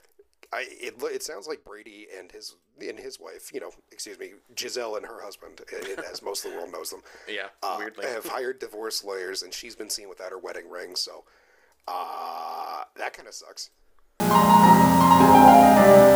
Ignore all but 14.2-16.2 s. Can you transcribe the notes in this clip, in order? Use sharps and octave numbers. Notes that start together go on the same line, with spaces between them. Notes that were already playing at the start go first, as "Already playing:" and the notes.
Already playing: C2 A#2 F3 G#3 G#5
C6
A#5
A#5
F2 C3 G3 A#5
C6
A#5
D2 D3 G#3 C4 G#5
G5
F5
D#5
C2 C3 G3 D5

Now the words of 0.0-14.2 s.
I it, it sounds like Brady and his and his wife, you know, excuse me, Gisele and her husband, as most of the world knows them, yeah, uh, weirdly, have hired divorce lawyers, and she's been seen without her wedding ring. So uh, that kind of sucks.